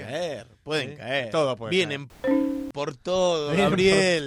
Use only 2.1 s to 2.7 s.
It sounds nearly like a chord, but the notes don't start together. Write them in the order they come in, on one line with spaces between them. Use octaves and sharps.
C5 C#4 D#4